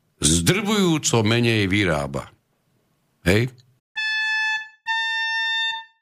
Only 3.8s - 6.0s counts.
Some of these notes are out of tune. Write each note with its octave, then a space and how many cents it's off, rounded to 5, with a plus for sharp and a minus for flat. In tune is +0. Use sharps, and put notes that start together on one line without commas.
A5 -20
A5 +40